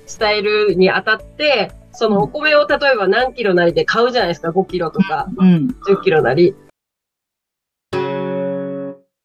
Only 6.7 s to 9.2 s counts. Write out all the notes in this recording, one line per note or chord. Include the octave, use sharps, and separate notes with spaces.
C#3 F#3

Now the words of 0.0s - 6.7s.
伝えるにあたって、そのお米を例えば何キロなりで買うじゃないですか、5キロとかうん。10キロなり。